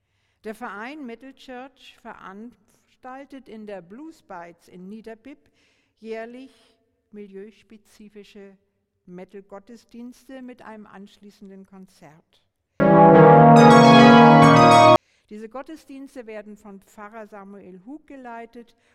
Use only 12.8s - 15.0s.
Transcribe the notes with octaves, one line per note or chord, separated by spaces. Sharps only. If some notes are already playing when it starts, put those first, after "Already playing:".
Already playing: E3 G3 C#4
D#3 A#3 C#4
C#3 E3 A#3 C#4 D#6
C#6
G#5
D#3 A#3 C#4 B5
A#2 A#3 D#4 C#6
D#6
C#6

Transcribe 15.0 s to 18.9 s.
Diese Gottesdienste werden von Pfarrer Samuel Hug geleitet